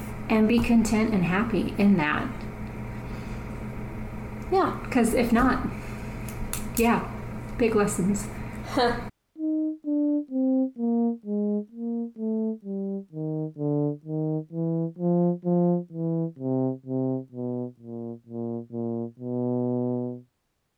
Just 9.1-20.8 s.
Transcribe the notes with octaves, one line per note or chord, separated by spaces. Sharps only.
D#4
D4
C4
A#3
G#3
A#3
A3
G3
D#3
D3
D#3
E3
F3
F3
E3
C3
C3
B2
A#2
A#2
A#2
B2